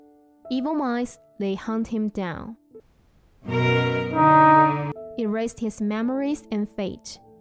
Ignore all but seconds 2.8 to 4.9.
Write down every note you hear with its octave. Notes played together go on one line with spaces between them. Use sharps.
F#2 B2 A#4
D3 D#4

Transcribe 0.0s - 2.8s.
Evil minds, they hunt him down,